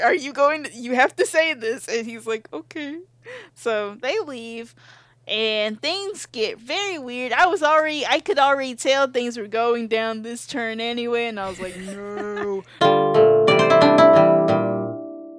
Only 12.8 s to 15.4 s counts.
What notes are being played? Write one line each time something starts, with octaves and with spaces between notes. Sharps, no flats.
D3 G3 F4
A#2 A3
C3 E3 G3 D5
C5
E4
C3 G3 D4
E4
C3 E3 G3
A#2 G3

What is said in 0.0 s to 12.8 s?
Are you going to, you have to say this. And he's like, okay. So they leave and things get very weird. I was already, I could already tell things were going down this turn anyway. And I was like, no,